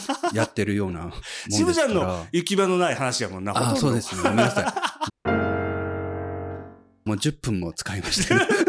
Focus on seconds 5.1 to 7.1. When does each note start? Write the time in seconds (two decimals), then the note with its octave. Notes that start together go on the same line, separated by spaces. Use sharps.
5.25 F#1 A2 G3 C4 F5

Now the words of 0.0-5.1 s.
やってるようなもんですから。渋ちゃんの行き場のない話やもんな。ああ、そうでですね。ごめんなさい。